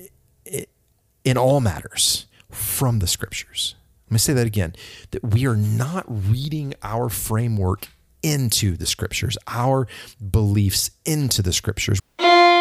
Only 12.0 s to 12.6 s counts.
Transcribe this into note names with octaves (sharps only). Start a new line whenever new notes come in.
F4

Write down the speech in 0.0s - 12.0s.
in all matters from the scriptures. Let me say that again that we are not reading our framework into the scriptures, our beliefs into the scriptures.